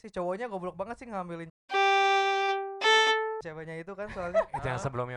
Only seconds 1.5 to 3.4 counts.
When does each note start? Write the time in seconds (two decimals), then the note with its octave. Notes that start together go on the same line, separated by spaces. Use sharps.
1.72 G4
2.82 A4